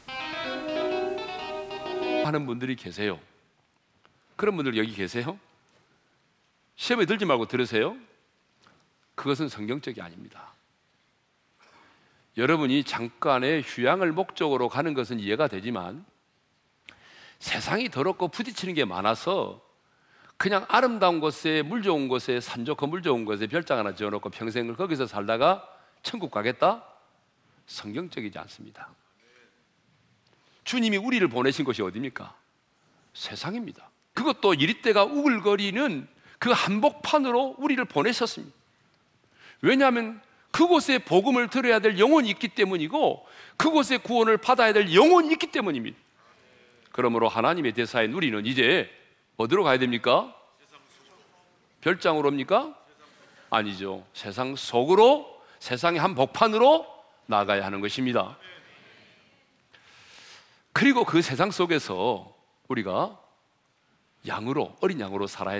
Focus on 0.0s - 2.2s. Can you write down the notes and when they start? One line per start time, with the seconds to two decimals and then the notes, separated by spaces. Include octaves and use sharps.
0.08 C4
0.20 D#4
0.33 E4
0.44 C4 F#4
0.55 D#4
0.68 D#4
0.76 E4 F#4
0.91 F#4 G4
1.18 A4
1.28 F#4
1.38 D#4 G4
1.70 D#4 G4
1.82 G4
1.86 D#4 F#4
2.01 B3 D#4